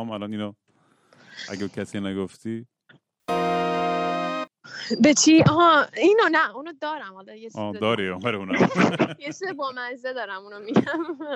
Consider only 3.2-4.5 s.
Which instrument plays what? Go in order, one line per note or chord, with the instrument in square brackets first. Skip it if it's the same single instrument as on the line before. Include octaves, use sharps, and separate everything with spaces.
[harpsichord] F3 [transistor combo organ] C4 D#4 D#5 [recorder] A#4 [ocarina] F5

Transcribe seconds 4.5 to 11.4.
به چی؟ آها اینو نه اونو دارم حالا یه داری اونو یه سه با مزه دارم اونو میگم.